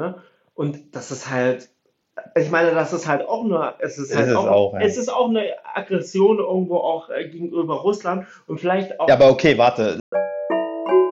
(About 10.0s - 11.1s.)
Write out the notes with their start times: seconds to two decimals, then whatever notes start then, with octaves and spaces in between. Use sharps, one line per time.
10.12 B4 D5 G#5
10.50 E4 A4 E5 B5
10.86 F#4 C#5 G#5 B5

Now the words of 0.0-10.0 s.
Ne? Und das ist halt, ich meine, das ist halt auch nur, es ist Ist halt es auch, auch, ja. es ist auch eine Aggression irgendwo auch äh, gegenüber Russland und vielleicht auch, Ja, aber okay, warte.